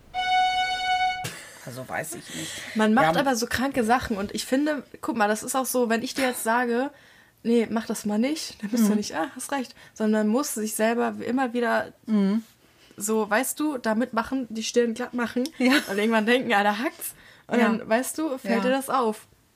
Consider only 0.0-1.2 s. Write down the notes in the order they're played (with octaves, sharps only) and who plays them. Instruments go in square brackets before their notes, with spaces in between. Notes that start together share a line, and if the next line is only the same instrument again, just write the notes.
[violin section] F#5